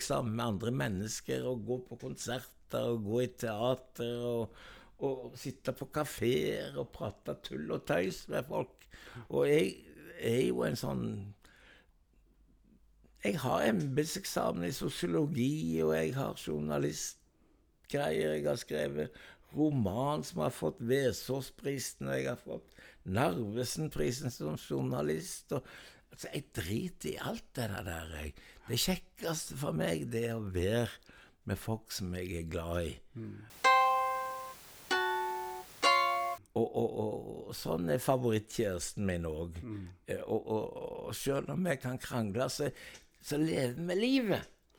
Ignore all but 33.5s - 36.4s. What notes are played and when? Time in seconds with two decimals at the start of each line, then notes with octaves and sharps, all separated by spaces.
33.64 C5 G5
34.91 F#4 A5
35.83 F4 C#5 F5 C6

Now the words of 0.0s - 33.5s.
sammen med andre mennesker, og gå på konserter, og gå i teater, og, og sitte på kafeer og prate tull og tøys med folk. Og jeg er jo en sånn jeg har embetseksamen i sosiologi, og jeg har journalistgreier. Jeg har skrevet roman som har fått Vesaasprisen, og jeg har fått Narvesen-prisen som journalist. Og, altså, jeg driter i alt det der. Jeg. Det kjekkeste for meg, det er å være med folk som jeg er glad i. Mm.